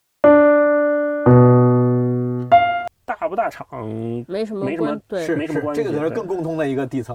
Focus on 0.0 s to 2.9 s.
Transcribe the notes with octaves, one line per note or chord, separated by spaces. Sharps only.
D4
B2
F5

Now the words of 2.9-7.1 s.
大不大厂没什么没什么是没什么关系，这个可能是更共通的一个底层。